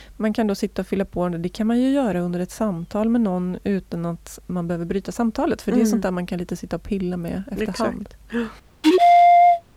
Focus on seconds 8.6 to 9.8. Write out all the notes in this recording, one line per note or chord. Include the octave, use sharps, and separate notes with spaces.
D#4
F#4
F5